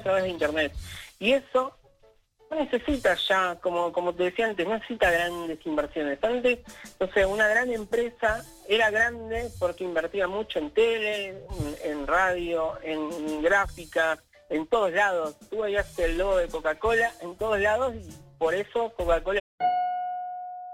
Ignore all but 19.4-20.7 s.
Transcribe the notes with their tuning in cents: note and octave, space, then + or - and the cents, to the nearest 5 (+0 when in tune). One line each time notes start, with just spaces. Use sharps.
F#5 -35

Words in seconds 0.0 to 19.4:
través de Internet. Y eso no necesita ya, como, como te decía antes, no necesita grandes inversiones. Antes, entonces, una gran empresa era grande porque invertía mucho en tele, en radio, en gráfica, en todos lados. Tú veías el logo de Coca-Cola en todos lados y por eso Coca-Cola